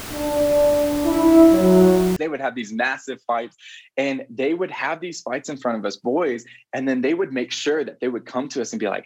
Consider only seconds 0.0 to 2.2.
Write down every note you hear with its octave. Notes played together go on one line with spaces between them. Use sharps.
D4
E4
F#3